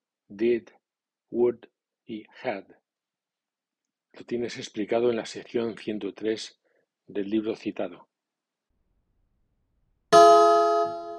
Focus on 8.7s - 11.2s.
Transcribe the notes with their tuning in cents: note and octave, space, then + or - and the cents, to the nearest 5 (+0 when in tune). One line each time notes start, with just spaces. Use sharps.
F4 -40 G#4 +25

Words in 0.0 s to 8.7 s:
did, would y had. Lo tienes explicado en la sección 103 del libro citado.